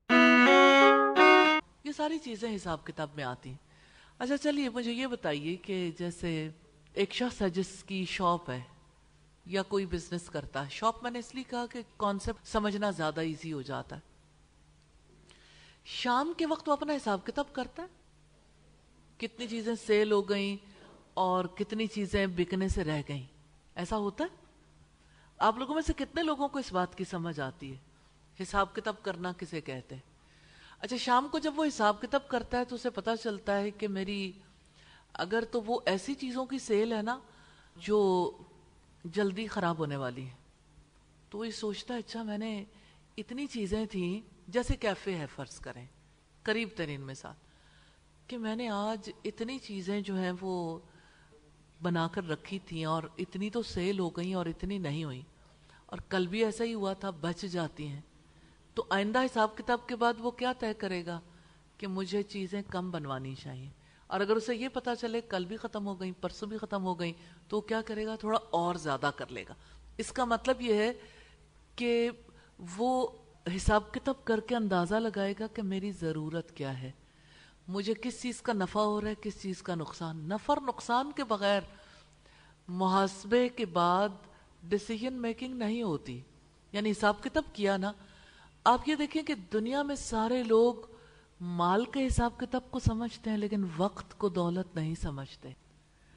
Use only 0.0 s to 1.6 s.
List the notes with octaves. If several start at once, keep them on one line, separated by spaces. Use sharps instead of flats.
B3 E4
C#4 F#4
G#4
D#4 F#4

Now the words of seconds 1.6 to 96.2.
یہ ساری چیزیں حساب کتاب میں آتی ہیں۔ اچھا چلیے، مجھے یہ بتائیے کہ جیسے ایک شخص ہے جس کی شاپ ہے یا کوئی بزنس کرتا ہے، شاپ میں نے اس لیے کہا کہ کانسیپٹ سمجھنا زیادہ ایزی ہو جاتا ہے۔ شام کے وقت وہ اپنا حساب کتاب کرتا ہے۔ کتنی چیزیں سیل ہو گئیں اور کتنی چیزیں بکنے سے رہ گئیں۔ ایسا ہوتا ہے؟ آپ لوگوں میں سے کتنے لوگوں کو اس بات کی سمجھ آتی ہے؟ حساب کتاب کرنا کسے کہتے ہیں؟ اچھا شام کو جب وہ حساب کتاب کرتا ہے تو اسے پتا چلتا ہے کہ میری، اگر تو وہ ایسی چیزوں کی سیل ہے نا جو جلدی خراب ہونے والی ہے تو یہ سوچتا ہے اچھا میں نے اتنی چیزیں تھیں، جیسے کیفے ہے، فرض کریں، قریب ترین میں ساتھ کہ میں نے آج اتنی چیزیں جو ہیں وہ بنا کر رکھی تھیں اور اتنی تو سیل ہو گئیں اور اتنی نہیں ہوئی اور کل بھی ایسا ہی ہوا تھا، بچ جاتی ہیں۔ تو آئندہ حساب کتاب کے بعد وہ کیا طے کرے گا کہ مجھے چیزیں کم بنوانی چاہیے۔ اور اگر اسے یہ پتا چلے کل بھی ختم ہو گئیں، پرسوں بھی ختم ہو گئیں، تو کیا کرے گا؟ تھوڑا اور زیادہ کر لے گا۔ اس کا مطلب یہ ہے کہ وہ حساب کتاب کر کے اندازہ لگائے گا کہ میری ضرورت کیا ہے۔ مجھے کس چیز کا نفع ہو رہا ہے، کس چیز کا نقصان؟ نفر نقصان کے بغیر محاسبے کے بعد ڈسیزن میکنگ نہیں ہوتی۔ یعنی حساب کتاب کیا نا؟ آپ یہ دیکھیں کہ دنیا میں سارے لوگ مال کے حساب کتاب کو سمجھتے ہیں، لیکن وقت کو دولت نہیں سمجھتے۔